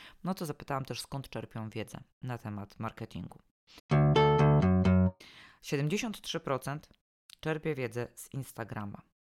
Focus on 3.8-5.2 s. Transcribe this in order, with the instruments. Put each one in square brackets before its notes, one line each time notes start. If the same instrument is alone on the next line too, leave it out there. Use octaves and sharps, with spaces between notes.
[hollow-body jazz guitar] D2
D2 A4
D2
F#2
F#2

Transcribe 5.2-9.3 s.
73% czerpie wiedzę z Instagrama,